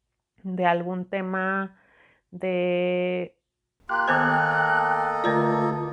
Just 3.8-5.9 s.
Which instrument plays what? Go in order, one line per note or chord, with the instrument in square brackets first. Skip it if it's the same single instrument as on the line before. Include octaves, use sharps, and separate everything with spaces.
[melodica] A#3 F4 G4 [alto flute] G5 [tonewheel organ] F#6
[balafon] D#3 B3 C5 [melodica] A#3 A4 D#5
[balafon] D3 A#4 D5 [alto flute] A3 [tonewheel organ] F4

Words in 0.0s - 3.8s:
de algún tema de,